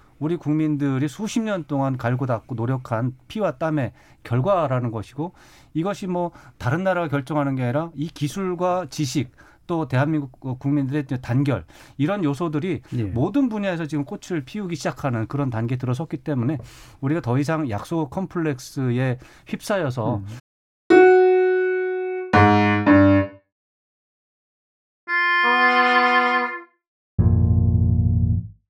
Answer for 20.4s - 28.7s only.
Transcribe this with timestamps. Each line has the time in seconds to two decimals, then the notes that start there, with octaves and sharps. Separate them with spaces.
20.90 F#4
22.33 G#2
22.86 G2
25.08 F4
25.45 B3
27.19 G#1 F2 A#2